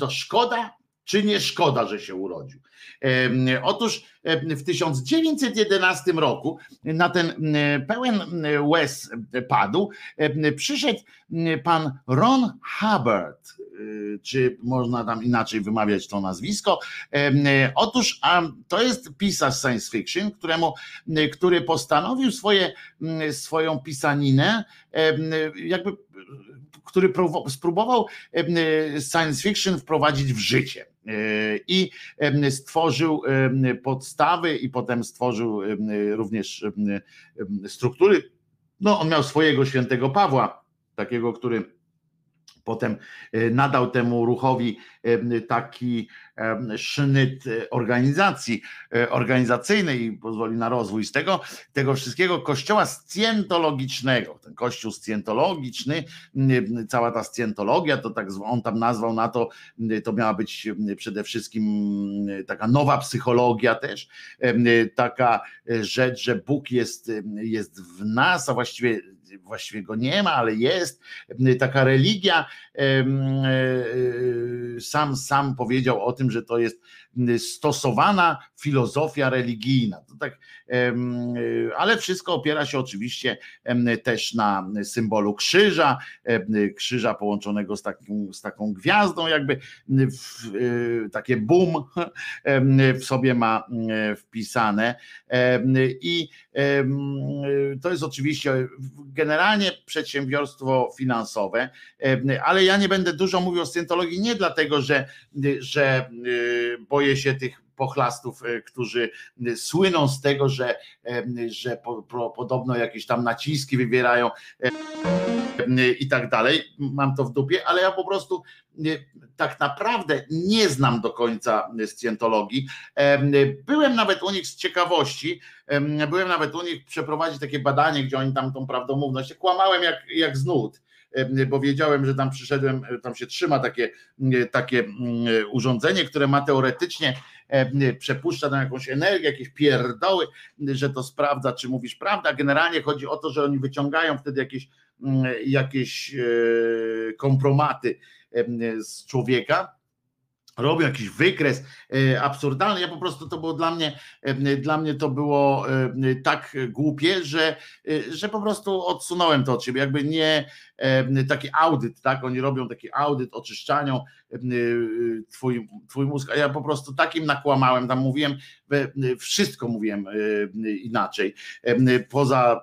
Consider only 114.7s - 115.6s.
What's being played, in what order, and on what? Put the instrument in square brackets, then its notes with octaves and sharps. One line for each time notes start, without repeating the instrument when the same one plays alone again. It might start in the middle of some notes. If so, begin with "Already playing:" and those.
Already playing: [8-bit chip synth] D#4
[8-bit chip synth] F3 [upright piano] A#4 C#5
[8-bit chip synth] F#3
A#3
C4